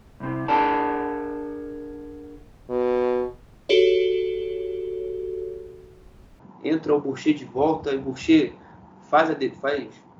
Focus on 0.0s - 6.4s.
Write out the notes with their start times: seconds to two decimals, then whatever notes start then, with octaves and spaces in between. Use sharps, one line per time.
0.20 C2 C3
0.48 D4 G#4 A#4 D5 F#5 A5
2.70 B2
3.69 F#4 G4 A4 C#5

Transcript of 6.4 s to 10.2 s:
entra o Boucher de volta, e o Boucher faz, a, faz